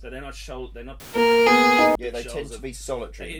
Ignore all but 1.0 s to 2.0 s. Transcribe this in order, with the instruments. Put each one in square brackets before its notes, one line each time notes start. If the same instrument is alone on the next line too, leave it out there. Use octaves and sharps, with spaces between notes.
[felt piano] A#3 [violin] A#4
[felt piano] B3 [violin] G#4
[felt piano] D#4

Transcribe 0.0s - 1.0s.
So they're not shoal. They're not.